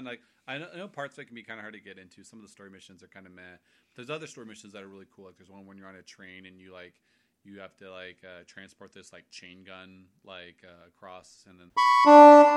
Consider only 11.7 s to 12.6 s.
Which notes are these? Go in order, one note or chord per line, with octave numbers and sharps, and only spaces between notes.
B5 C#6
D4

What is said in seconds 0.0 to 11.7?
Like I know, I know parts of it can be kind of hard to get into. Some of the story missions are kind of meh. There's other story missions that are really cool. Like there's one when you're on a train and you like you have to like uh, transport this like chain gun like uh, across, and then